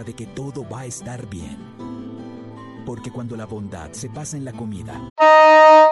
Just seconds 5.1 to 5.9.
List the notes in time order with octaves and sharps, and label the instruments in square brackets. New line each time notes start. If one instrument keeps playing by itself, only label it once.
[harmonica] D#5 A#5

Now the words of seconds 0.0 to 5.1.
de que todo va a estar bien. Porque cuando la bondad se basa en la comida,